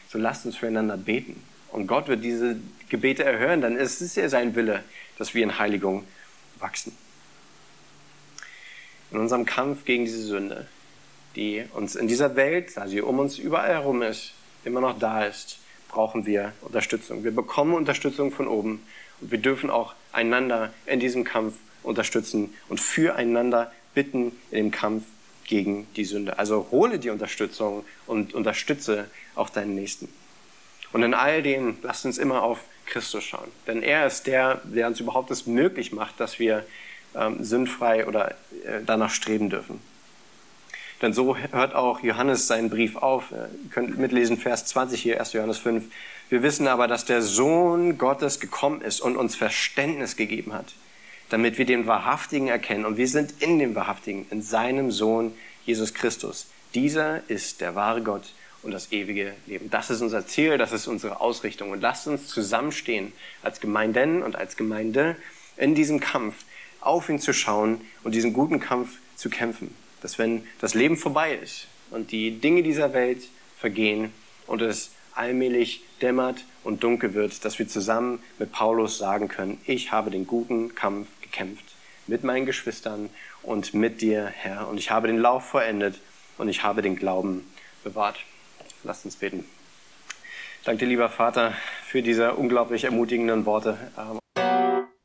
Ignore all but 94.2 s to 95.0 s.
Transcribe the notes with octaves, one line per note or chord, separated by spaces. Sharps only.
F#3 A#3 B3 G4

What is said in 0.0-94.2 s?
so lasst uns füreinander beten. Und Gott wird diese Gebete erhören, dann ist es ja sein Wille, dass wir in Heiligung wachsen. In unserem Kampf gegen diese Sünde, die uns in dieser Welt, da sie um uns überall herum ist, immer noch da ist, brauchen wir Unterstützung. Wir bekommen Unterstützung von oben und wir dürfen auch einander in diesem Kampf unterstützen und füreinander bitten in dem Kampf gegen die Sünde. Also hole die Unterstützung und unterstütze auch deinen Nächsten. Und in all dem lasst uns immer auf Christus schauen. Denn er ist der, der uns überhaupt es möglich macht, dass wir ähm, sündfrei oder äh, danach streben dürfen. Denn so hört auch Johannes seinen Brief auf. Ihr könnt mitlesen, Vers 20 hier, 1. Johannes 5. Wir wissen aber, dass der Sohn Gottes gekommen ist und uns Verständnis gegeben hat, damit wir den Wahrhaftigen erkennen. Und wir sind in dem Wahrhaftigen, in seinem Sohn Jesus Christus. Dieser ist der wahre Gott und das ewige Leben. Das ist unser Ziel, das ist unsere Ausrichtung. Und lasst uns zusammenstehen als Gemeinden und als Gemeinde in diesem Kampf, auf ihn zu schauen und diesen guten Kampf zu kämpfen dass wenn das Leben vorbei ist und die Dinge dieser Welt vergehen und es allmählich dämmert und dunkel wird, dass wir zusammen mit Paulus sagen können, ich habe den guten Kampf gekämpft mit meinen Geschwistern und mit dir, Herr, und ich habe den Lauf vollendet und ich habe den Glauben bewahrt. Lasst uns beten. Danke dir, lieber Vater, für diese unglaublich ermutigenden Worte ähm,